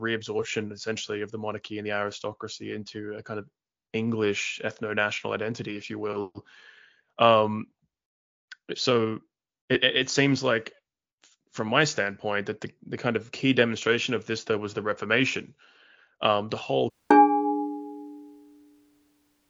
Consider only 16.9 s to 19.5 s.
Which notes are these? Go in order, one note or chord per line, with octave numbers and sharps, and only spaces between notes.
D4 G#4 G#5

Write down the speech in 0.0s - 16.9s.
reabsorption essentially of the monarchy and the aristocracy into a kind of English ethno-national identity, if you will. Um, so it, it seems like from my standpoint, that the, the kind of key demonstration of this, though, was the Reformation. Um, the whole